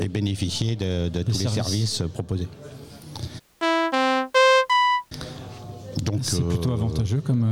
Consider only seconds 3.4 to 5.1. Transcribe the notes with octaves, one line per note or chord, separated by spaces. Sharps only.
E4
C4
C5
B5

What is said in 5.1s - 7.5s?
Donc, C'est plutôt avantageux comme.